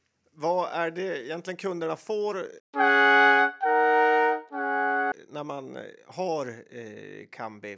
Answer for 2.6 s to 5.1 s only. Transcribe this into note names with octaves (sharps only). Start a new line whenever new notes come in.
C#4 G#4 F#5
D#4 A#4 F#5
C#4 G#4 F#5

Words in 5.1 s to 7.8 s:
när man har eh, Kambi?